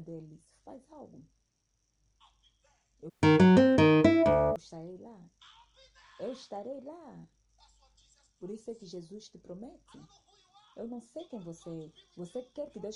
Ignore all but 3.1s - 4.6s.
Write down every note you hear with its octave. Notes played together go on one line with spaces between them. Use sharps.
D#3
F#3
C4
D#3
E4
D2